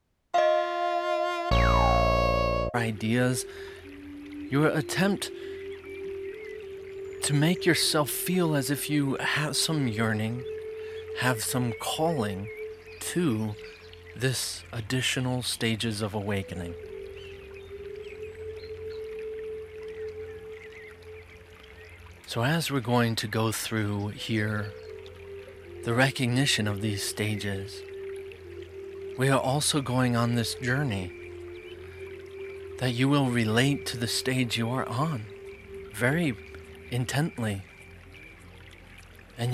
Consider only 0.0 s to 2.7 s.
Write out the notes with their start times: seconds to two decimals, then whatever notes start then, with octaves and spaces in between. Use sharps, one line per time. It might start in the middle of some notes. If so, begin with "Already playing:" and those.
0.34 F4 D#5 F5
1.51 A#1 C#5